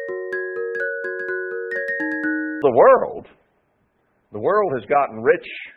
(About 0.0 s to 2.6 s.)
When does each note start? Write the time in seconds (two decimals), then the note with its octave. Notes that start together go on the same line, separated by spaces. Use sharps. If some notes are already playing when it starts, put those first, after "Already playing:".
Already playing: A#4 C#5 A#6
0.09 F#4
0.32 F#4 G#6
0.56 A#4
0.75 G#6
0.80 C#5 F#6
1.04 F#4 G#6
1.19 G#6
1.28 F#4 F#6
1.51 A#4
1.71 A#6
1.76 C#5 G#6
1.88 A#6
2.00 D#4 G#6
2.12 G#6
2.23 D#4 F#6